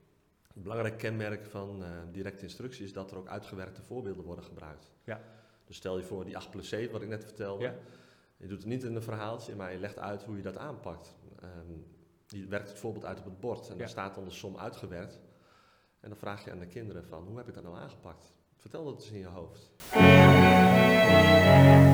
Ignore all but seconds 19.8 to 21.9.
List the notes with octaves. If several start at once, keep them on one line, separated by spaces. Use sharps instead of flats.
F#2 C#3 F#3 A3 F#5
B2 F#3 A3
B2 A3 E5
F#2 D#3 A3
F#2 C#3 G#3